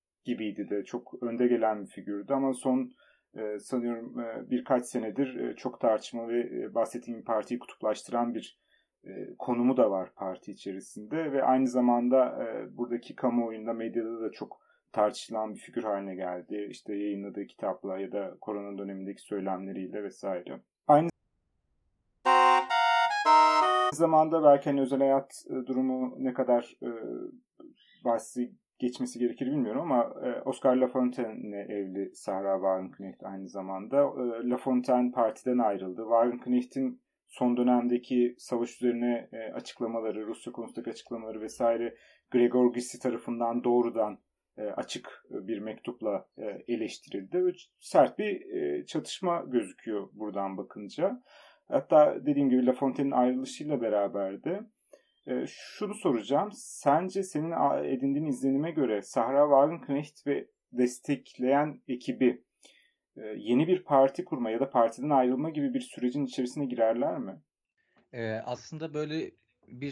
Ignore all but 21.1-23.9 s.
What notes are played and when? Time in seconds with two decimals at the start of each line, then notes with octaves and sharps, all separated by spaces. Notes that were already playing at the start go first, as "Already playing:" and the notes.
22.26 C4 F#4 C5 A#5
22.70 F5 F#5 A#5
23.10 G#5
23.25 D#4 A#4 E5 C6
23.61 F#4 D#5